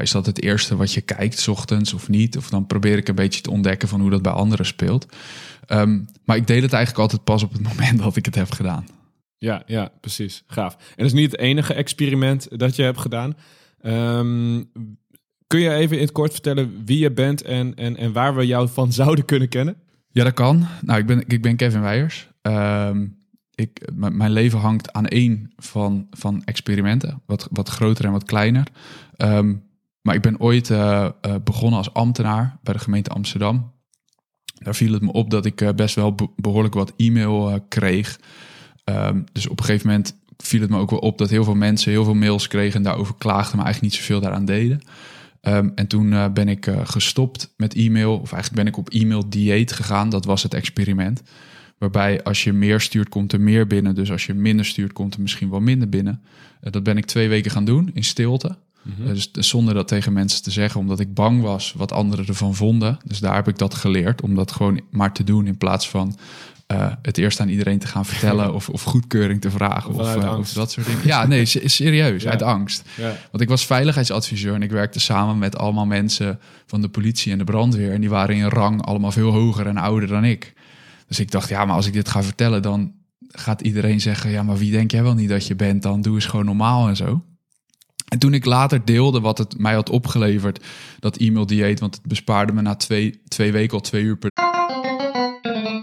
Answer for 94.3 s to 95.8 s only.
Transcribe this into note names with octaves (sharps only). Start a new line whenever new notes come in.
F4
F4
C4
C4
C#4
B3
A#3
A3
A3